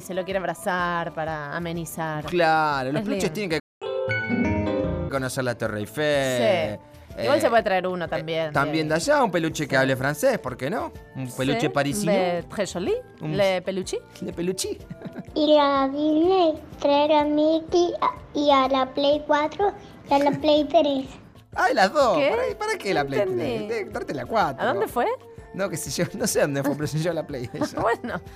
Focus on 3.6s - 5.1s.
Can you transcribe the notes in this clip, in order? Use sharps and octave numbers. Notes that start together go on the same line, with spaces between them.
G4 A4 B4 C5
A2 F#6 C#7
F#3 G#3 A#3 B3 C#4 G4
E2 G2 G#3 D#4
C#4 D4 G4 B4 C5 D#5
A1 E2 C#3 F3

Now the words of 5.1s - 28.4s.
conocer la Torre Eiffel. Sí. Igual Eh, se puede traer uno también. También de allá, un peluche que hable francés, ¿por qué no? Un peluche Sí, parisino. De très joli. Un- Le peluchi. De peluchi. Ir a Disney, traer a Mickey y a la Play 4 y a la Play 3. Ay, las dos. ¿Qué? ¿Para, para qué la Play? entendí. Tiene que darte la 4. ¿A dónde fue? No, que sé yo, no sé dónde fue, pero se yo la Play. ella. bueno,